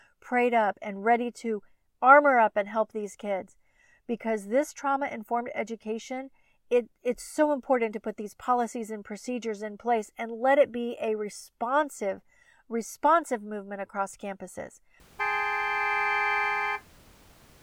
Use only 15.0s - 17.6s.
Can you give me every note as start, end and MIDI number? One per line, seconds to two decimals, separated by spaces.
15.20 16.75 68
15.20 16.75 79
15.20 16.75 81
15.20 16.75 84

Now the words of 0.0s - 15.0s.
prayed up, and ready to armor up and help these kids. Because this trauma informed education it, it's so important to put these policies and procedures in place and let it be a responsive responsive movement across campuses.